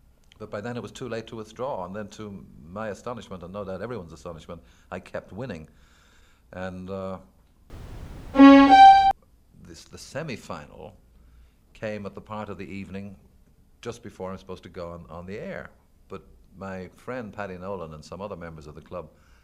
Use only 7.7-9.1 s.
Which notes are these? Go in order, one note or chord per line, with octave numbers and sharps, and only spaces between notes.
C#4
G5